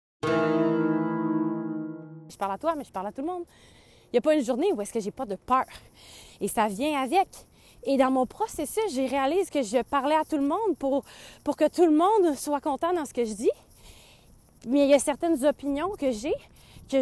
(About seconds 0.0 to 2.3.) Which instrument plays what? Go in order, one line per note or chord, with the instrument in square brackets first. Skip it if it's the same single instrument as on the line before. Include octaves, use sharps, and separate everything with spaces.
[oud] D#3 E3 [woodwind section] A3 D#4 E4